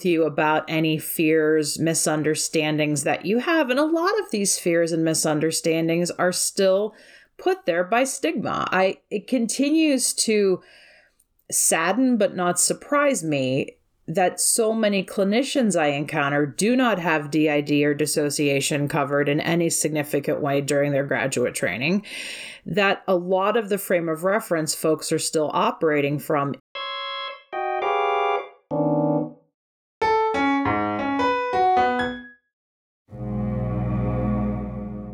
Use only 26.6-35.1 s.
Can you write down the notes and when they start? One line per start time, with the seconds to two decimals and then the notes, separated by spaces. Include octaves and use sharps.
26.75 C#5 C6 E6 G#6
27.53 F#4 D#5 G5
27.82 G4 G#4 B4 C#5 F5 D6
28.71 D#3 B3 C#4 D4
30.02 A4
30.34 C#4
30.65 G#2
30.99 C#4
31.19 B4
31.53 F#4
31.77 B3
31.99 G#6
33.10 B1 G#2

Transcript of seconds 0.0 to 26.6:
you about any fears, misunderstandings that you have. And a lot of these fears and misunderstandings are still put there by stigma. I it continues to sadden but not surprise me that so many clinicians I encounter do not have DID or dissociation covered in any significant way during their graduate training. That a lot of the frame of reference folks are still operating from